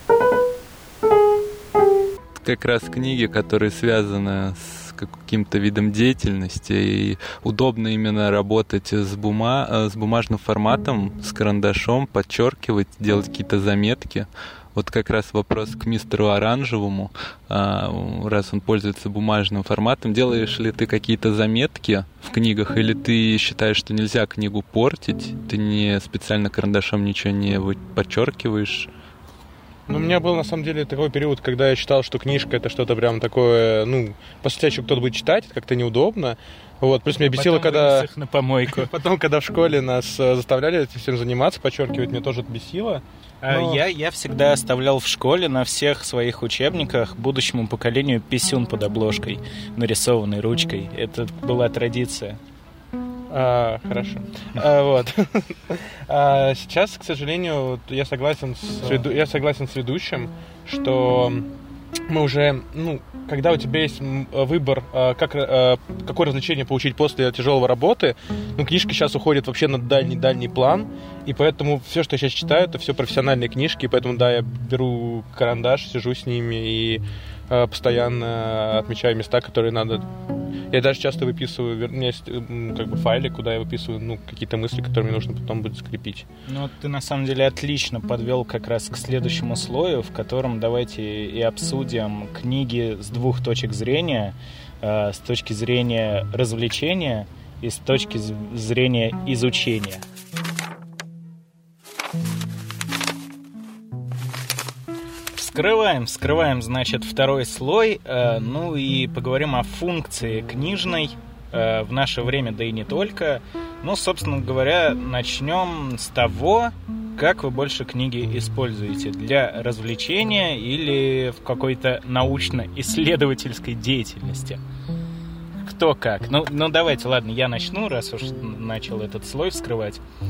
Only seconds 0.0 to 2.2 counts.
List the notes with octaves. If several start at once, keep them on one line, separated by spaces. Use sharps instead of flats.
A#4
B4
B4
A4
G#4
G#4
G4